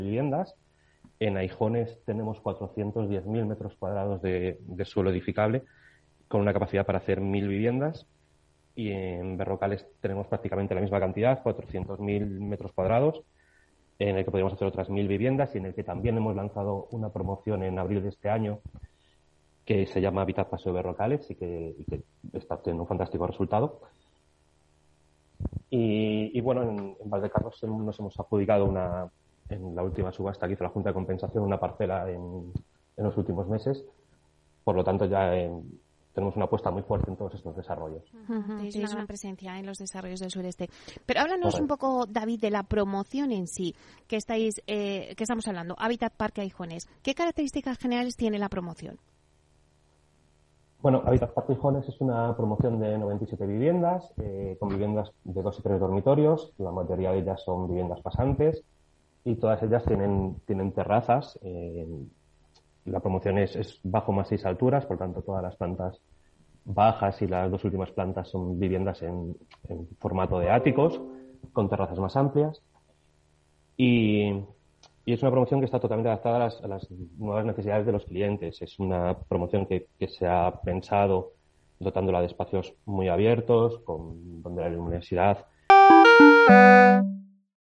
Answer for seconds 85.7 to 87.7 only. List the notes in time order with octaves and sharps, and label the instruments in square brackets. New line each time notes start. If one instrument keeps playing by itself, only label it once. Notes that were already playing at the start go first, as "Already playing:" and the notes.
Already playing: [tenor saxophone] G4
[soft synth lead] E4
[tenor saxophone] A#4
[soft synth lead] D4
[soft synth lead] G3 [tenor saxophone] B3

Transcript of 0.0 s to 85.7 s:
viviendas. En Aijones tenemos 410.000 metros cuadrados de, suelo edificable, con una capacidad para hacer 1.000 viviendas. Y en Berrocales tenemos prácticamente la misma cantidad, 400.000 metros cuadrados, en el que podríamos hacer otras 1.000 viviendas y en el que también hemos lanzado una promoción en abril de este año que se llama Habitat Paseo Berrocales y que, y que está teniendo un fantástico resultado y, bueno, en, Valdecarros nos hemos adjudicado una, en la última subasta que hizo la Junta de Compensación una parcela en, en los últimos meses. Por lo tanto, ya eh, tenemos una apuesta muy fuerte en todos estos desarrollos. Tenéis una presencia en los desarrollos del sureste. Pero háblanos un poco, David, de la promoción en sí que estáis, eh, que estamos hablando. Habitat Parque Aijones. ¿Qué características generales tiene la promoción? Bueno, Habitat Partijones es una promoción de 97 viviendas, eh, con viviendas de dos y tres dormitorios. La mayoría de ellas son viviendas pasantes y todas ellas tienen, tienen terrazas. Eh, la promoción es, bajo más seis alturas, por tanto todas las plantas bajas y las dos últimas plantas son viviendas en, formato de áticos, con terrazas más amplias. Y y es una promoción que está totalmente adaptada a las, nuevas necesidades de los clientes. Es una promoción que, se ha pensado dotándola de espacios muy abiertos, con, donde la luminosidad